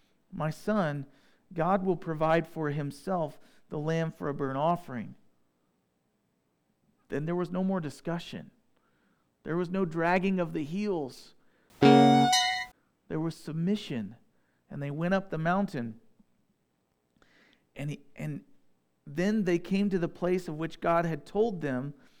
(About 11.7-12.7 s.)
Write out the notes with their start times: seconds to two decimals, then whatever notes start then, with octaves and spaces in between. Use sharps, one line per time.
11.82 C#3 A#3 F#5
12.33 B5 A#6 C7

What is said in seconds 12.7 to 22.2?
There was submission. And they went up the mountain. And, he, and then they came to the place of which God had told them